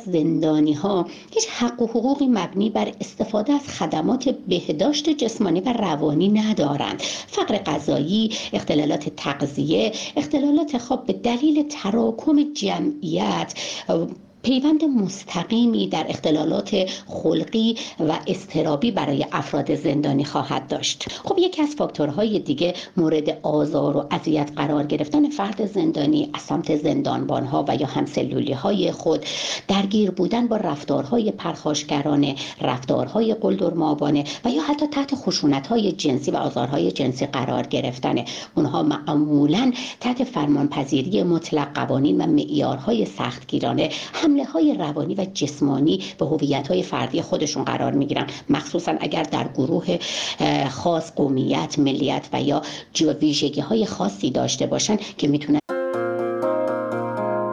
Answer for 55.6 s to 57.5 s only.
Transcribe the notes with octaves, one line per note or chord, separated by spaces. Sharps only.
C4 F4
A#2
A#2
C4 D#4
A#2
A#2
G#3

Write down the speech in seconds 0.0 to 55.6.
زندانی ها هیچ حق و حقوقی مبنی بر استفاده از خدمات بهداشت جسمانی و روانی ندارند. فقر غذایی اختلالات تغذیه اختلالات خواب به دلیل تراکم جمعیت پیوند مستقیمی در اختلالات خلقی و استرابی برای افراد زندانی خواهد داشت. خب یکی از فاکتورهای دیگه مورد آزار و اذیت قرار گرفتن فرد زندانی از سمت زندانبانها و یا همسلولی های خود درگیر بودن با رفتارهای پرخاشگرانه رفتارهای قلدرمابانه و یا حتی تحت خشونت های جنسی و آزارهای جنسی قرار گرفتن. اونها معمولا تحت فرمانپذیری مطلق قوانین و معیارهای سختگیرانه هم حمله های روانی و جسمانی به هویت های فردی خودشون قرار می‌گیرن. مخصوصا اگر در گروه خاص قومیت ملیت و یا ویژگی های خاصی داشته باشن که می‌تونن